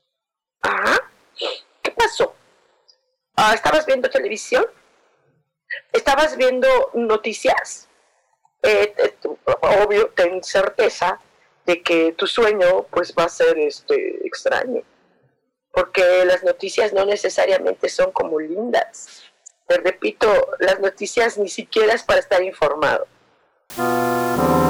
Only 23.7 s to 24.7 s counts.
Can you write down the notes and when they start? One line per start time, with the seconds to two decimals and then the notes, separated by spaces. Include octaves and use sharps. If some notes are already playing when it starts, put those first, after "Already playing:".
23.77 B2 B3 F4
24.35 E2 D3 G3 C4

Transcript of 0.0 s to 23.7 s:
¿Ah? ¿Qué pasó? Ah, ¿Estabas viendo televisión? ¿Estabas viendo noticias? Eh, eh, obvio, ten certeza de que tu sueño pues va a ser este extraño, porque las noticias no necesariamente son como lindas. Te repito, las noticias ni siquiera es para estar informado